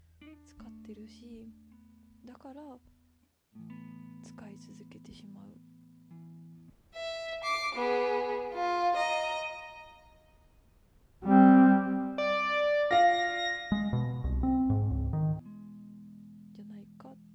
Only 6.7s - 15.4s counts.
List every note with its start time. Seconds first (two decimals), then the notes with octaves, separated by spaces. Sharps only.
6.95 E5
7.44 D6 C7
7.75 B3 G#4
8.53 F4
8.96 D#5 A#5
11.24 G3 C4
12.18 D5
12.91 F4 F5 A#6
13.72 G#3
13.93 B2
14.24 C2
14.43 C4
14.70 G#2
14.91 C#2
15.13 D#3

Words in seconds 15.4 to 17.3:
じゃないかっ